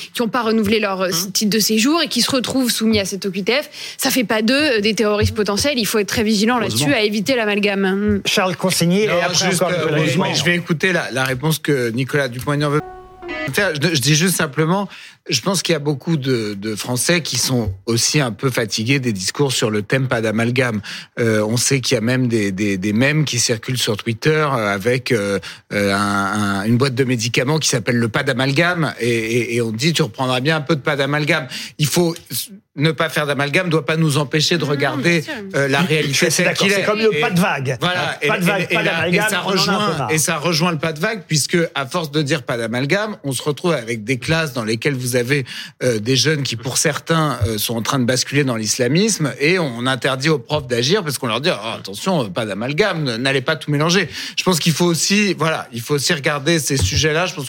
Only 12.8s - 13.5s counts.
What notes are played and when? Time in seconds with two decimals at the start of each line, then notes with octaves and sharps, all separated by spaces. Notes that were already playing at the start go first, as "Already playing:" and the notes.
Already playing: F#4
13.22 F4
13.29 B3 D#4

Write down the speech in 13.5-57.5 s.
me faire. Je, je dis juste simplement, je pense qu'il y a beaucoup de, de, Français qui sont aussi un peu fatigués des discours sur le thème pas d'amalgame. Euh, on sait qu'il y a même des, des, des mèmes qui circulent sur Twitter euh, avec euh, un, une boîte de médicaments qui s'appelle le pas d'amalgame et, et, et, on dit tu reprendras bien un peu de pas d'amalgame. Il faut ne pas faire d'amalgame doit pas nous empêcher de regarder euh, la réalité c'est comme le pas de vague. voilà. Pas de vague pas d'amalgame et ça rejoint et ça rejoint le pas de vague puisque à force de dire pas d'amalgame on se retrouve avec des classes dans lesquelles vous avez euh, des jeunes qui pour certains euh, sont en train de basculer dans l'islamisme et on interdit aux profs d'agir parce qu'on leur dit oh, attention pas d'amalgame n'allez pas tout mélanger. Je pense qu'il faut aussi voilà il faut aussi regarder ces sujets là je pense